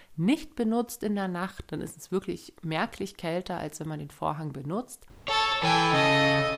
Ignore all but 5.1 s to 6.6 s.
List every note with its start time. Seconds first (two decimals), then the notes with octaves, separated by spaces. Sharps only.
5.28 A4 C#5 A5
5.63 E3 A4 G5 G#5
5.93 C#3 D#5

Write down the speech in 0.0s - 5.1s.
nicht benutzt in der Nacht, dann ist es wirklich merklich kälter, als wenn man den Vorhang benutzt.